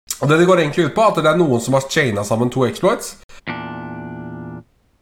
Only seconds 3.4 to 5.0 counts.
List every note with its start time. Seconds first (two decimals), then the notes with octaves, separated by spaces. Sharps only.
3.48 E2 A#2 D4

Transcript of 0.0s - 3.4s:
Og Det det går egentlig ut på, at det er noen som har chaina sammen to exploits.